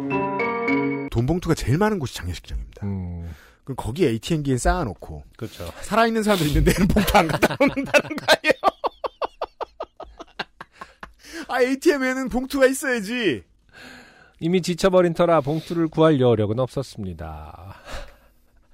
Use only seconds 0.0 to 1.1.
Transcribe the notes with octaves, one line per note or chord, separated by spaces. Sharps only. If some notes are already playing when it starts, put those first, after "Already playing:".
Already playing: C#3
G3 E7
A#3 C#7
C#3 C#7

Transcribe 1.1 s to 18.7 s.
돈 봉투가 제일 많은 곳이 장례식장입니다. 음, 그럼 거기 ATM기에 쌓아놓고 그렇죠. 살아있는 사람들 있는 데는 봉투 안 갖다 놓는다는 거 아니에요? 아 ATM에는 봉투가 있어야지. 이미 지쳐버린 터라 봉투를 구할 여력은 없었습니다.